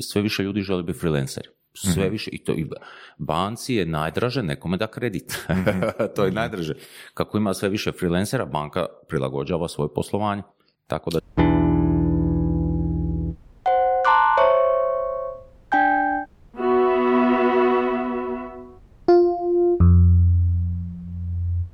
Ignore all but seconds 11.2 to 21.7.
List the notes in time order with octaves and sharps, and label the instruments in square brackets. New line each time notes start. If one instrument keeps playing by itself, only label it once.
[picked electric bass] B1 E2 E3 D4
[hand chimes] C5 F#5
A5 A#5 C6 D6 F#6
C5 C#5 E5 C#6
D4 G5 G#5 G6
[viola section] B3 F#4 E5
[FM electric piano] F4
F2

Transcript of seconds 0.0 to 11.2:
sve više ljudi žele biti freelanceri. Sve više, i to i banci je najdraže nekome da kredit. to je najdraže. Kako ima sve više freelancera, banka prilagođava svoje poslovanje. Tako da